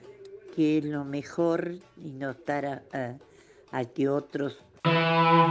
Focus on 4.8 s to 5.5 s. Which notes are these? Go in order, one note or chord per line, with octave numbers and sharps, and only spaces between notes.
E3